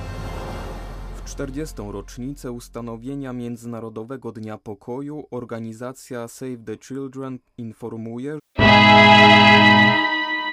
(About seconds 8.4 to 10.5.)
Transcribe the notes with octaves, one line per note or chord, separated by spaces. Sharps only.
G#2 B2 G#3 D#4 G#4 E5 B5